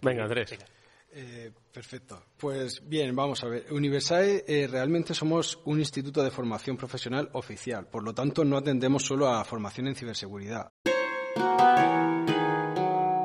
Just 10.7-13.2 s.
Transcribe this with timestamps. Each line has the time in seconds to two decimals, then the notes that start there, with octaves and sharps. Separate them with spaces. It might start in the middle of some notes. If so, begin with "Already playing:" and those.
10.86 C5 C#5 A#5 C#6
11.36 A#3 F#4
11.58 B3 G4 E5
11.77 E3 A#4 C#5
12.27 D#3 G#4 B4
12.76 F#3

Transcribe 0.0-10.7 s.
Venga, Andrés. Eh, perfecto. Pues bien, vamos a ver. Universae eh, realmente somos un instituto de formación profesional oficial. Por lo tanto, no atendemos solo a formación en ciberseguridad.